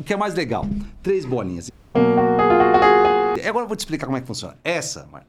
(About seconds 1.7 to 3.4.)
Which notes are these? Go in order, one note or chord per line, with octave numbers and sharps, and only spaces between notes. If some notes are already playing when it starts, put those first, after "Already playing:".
B2 F#3 A#3
F#4
G#4
F4
F#4
F#4
G#4
G#4